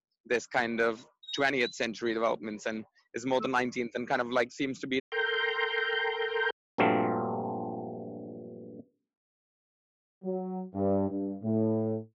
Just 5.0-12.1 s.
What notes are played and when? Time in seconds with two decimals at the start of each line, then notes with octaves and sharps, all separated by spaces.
5.12 A4 A#4 G5 A#5 C6 G6
6.78 A#1 G2 F#3 A3 C4 F4
10.24 F#3
10.74 G2
11.09 G2
11.43 A2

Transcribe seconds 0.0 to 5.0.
this kind of 20th century developments and is more the 19th and kind of like seems to be